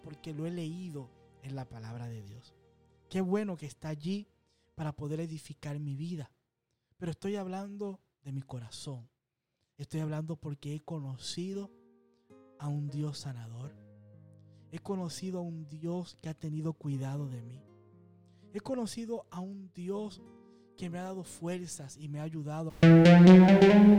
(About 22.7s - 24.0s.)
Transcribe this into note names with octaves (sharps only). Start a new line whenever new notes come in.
E3
F3
F#3
G3
G3
G#3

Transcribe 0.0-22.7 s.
porque lo he leído en la palabra de Dios. Qué bueno que está allí para poder edificar mi vida. Pero estoy hablando de mi corazón. Estoy hablando porque he conocido a un Dios sanador. He conocido a un Dios que ha tenido cuidado de mí. He conocido a un Dios que me ha dado fuerzas y me ha ayudado